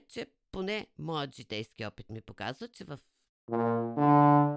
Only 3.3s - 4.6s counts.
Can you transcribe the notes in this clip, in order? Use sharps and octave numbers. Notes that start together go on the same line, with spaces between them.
A#2
D3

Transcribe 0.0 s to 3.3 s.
е, че поне моят житейски опит ми показва, че в